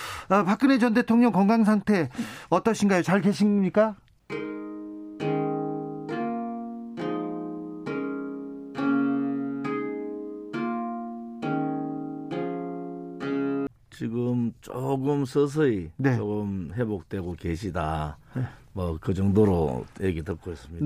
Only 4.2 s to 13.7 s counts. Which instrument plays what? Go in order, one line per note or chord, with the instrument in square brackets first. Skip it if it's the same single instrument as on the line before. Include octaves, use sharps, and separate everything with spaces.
[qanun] G#3 D#4 A#4
D#3 G#3 C#4
A#3 F4 A#4
F3 G#3 D#4
G#3 C#4 A#4
C#3 A#3 C#4
G#3 D#4 G#4
A#3 F4 A#4
D#3 G#3 C#4
F3 C#4 G#4
C#3 G#3 C#4 G#4